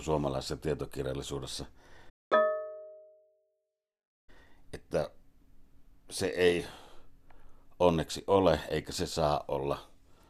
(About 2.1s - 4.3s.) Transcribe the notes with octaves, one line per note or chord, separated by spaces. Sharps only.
G4 A4 D#5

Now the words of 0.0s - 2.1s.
suomalaisessa tietokirjallisuudessa,